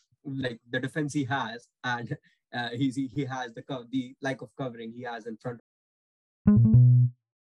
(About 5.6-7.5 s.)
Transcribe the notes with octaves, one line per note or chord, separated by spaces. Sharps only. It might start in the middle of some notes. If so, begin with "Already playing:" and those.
G#3
A#2
A3
B2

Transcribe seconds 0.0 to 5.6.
like the defense he has and uh, he's he, he has the co- the like of covering he has in front